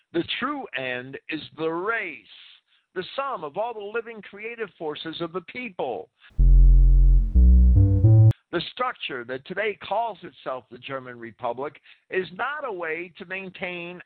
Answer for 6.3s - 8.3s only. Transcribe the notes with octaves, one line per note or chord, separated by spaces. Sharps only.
F1
B1
G2
A2